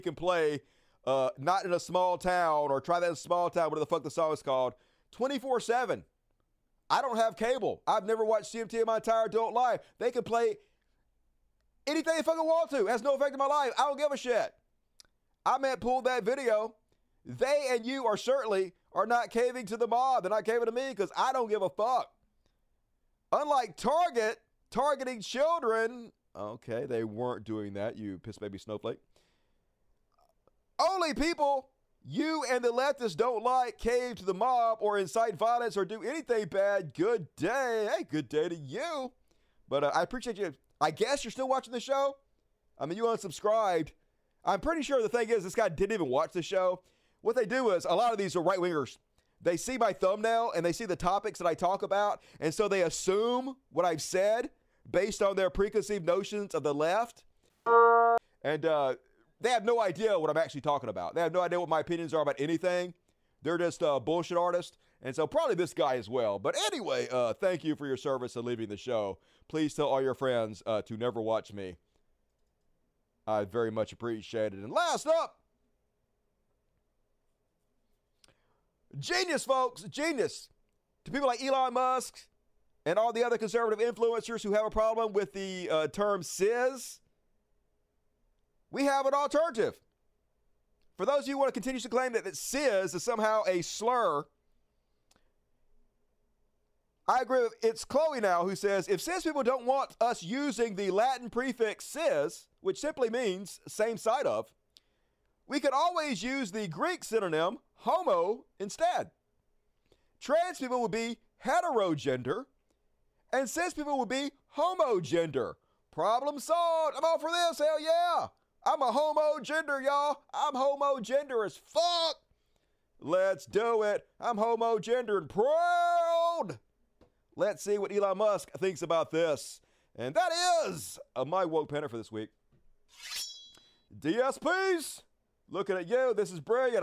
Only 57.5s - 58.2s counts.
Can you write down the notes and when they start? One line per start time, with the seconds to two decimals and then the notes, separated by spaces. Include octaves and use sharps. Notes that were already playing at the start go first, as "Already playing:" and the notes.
57.66 A#3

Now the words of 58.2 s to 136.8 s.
And uh, they have no idea what I'm actually talking about. They have no idea what my opinions are about anything. They're just a bullshit artist. And so probably this guy as well. But anyway, uh, thank you for your service and leaving the show. Please tell all your friends uh, to never watch me. I very much appreciate it. And last up, genius, folks, genius. To people like Elon Musk and all the other conservative influencers who have a problem with the uh, term cis, we have an alternative. For those of you who want to continue to claim that, that cis is somehow a slur, I agree with it's Chloe now who says if cis people don't want us using the Latin prefix cis, which simply means same side of, we could always use the Greek synonym homo instead. Trans people would be heterogender, and cis people would be homogender. Problem solved. I'm all for this. Hell yeah. I'm a homo gender, y'all. I'm homo gender as fuck. Let's do it. I'm homo gender and proud. Let's see what Elon Musk thinks about this. And that is uh, my woke pennant for this week. DSPs, looking at you. This is brilliant.